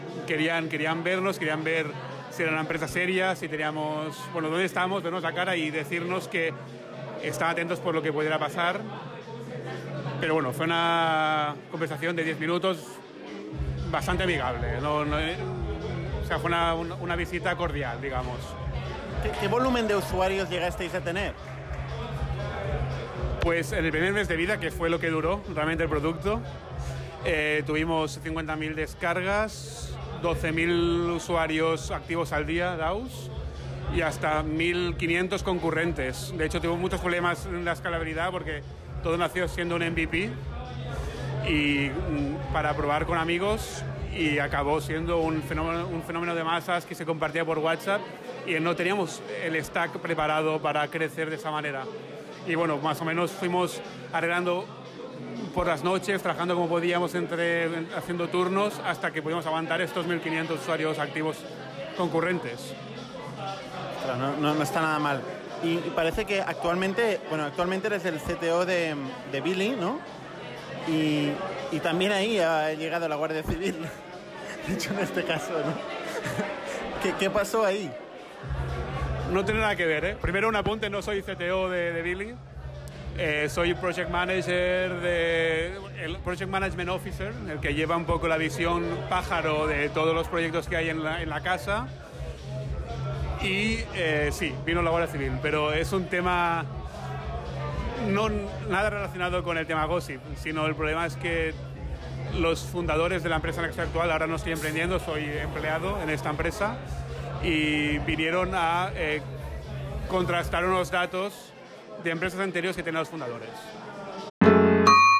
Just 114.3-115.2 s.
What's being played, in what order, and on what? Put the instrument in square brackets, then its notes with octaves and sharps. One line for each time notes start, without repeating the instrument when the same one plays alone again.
[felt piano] F#2 G#3 A3
[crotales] C#6 [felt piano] D#6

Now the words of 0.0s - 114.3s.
Querían, querían vernos, querían ver si era una empresa seria, si teníamos, bueno, dónde estábamos, vernos la cara y decirnos que estaban atentos por lo que pudiera pasar. Pero bueno, fue una conversación de 10 minutos bastante amigable. No- o sea, fue una visita cordial, digamos. ¿Qué, qué volumen de usuarios llegasteis a tener? Pues en el primer mes de vida, que fue lo que duró realmente el producto, eh, tuvimos 50.000 descargas, 12.000 usuarios activos al día, DAOs, y hasta 1.500 concurrentes. De hecho, tuvimos muchos problemas en la escalabilidad porque todo nació siendo un MVP y mm, para probar con amigos y acabó siendo un fenómeno, un fenómeno de masas que se compartía por WhatsApp y no teníamos el stack preparado para crecer de esa manera. Y bueno, más o menos fuimos arreglando por las noches, trabajando como podíamos, entre, haciendo turnos, hasta que pudimos aguantar estos 1.500 usuarios activos concurrentes. No, no- no está nada mal. Y, y parece que actualmente, bueno, actualmente eres el CTO de, de Billy, ¿no? Y, y también ahí ha llegado la Guardia Civil. De hecho, en este caso, ¿no? ¿Qué, qué pasó ahí? No tiene nada que ver, ¿eh? Primero un apunte, no soy CTO de, Billy. Eh, soy Project Manager de... El Project Management Officer, el que lleva un poco la visión pájaro de todos los proyectos que hay en la, en la casa. Y eh, sí, vino la Guardia Civil, pero es un tema no nada relacionado con el tema gossip, sino el problema es que los fundadores de la empresa en la que estoy actual, ahora no estoy emprendiendo, soy empleado en esta empresa, y vinieron a eh, contrastar unos datos de empresas anteriores que tenían los fundadores.